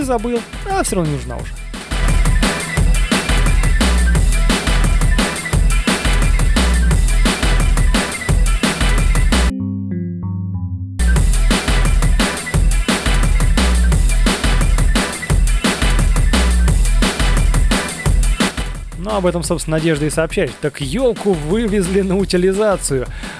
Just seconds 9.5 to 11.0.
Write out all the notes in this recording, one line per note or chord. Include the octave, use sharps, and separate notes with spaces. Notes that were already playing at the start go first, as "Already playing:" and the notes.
Already playing: G3 C4
G2
F3
G2
F2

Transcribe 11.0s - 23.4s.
Ну, об этом, собственно, Надежда и сообщает. Так елку вывезли на утилизацию.